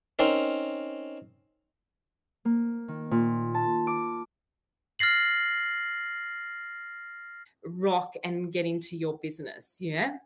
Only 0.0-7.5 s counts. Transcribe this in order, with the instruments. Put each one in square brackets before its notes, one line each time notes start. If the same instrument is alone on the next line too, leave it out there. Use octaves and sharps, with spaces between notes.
[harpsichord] C4 C#4 D#4 A#4
[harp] A#3
D#3
A#2
A5
D6
[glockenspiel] F6 A6 A#6 C7 F#7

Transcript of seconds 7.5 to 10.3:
rock and get into your business. Yeah.